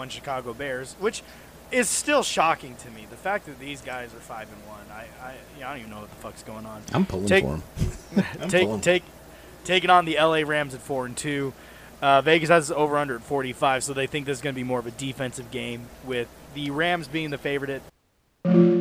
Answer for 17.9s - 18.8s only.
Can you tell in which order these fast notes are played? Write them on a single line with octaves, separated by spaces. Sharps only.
F3 A3 F#3 F4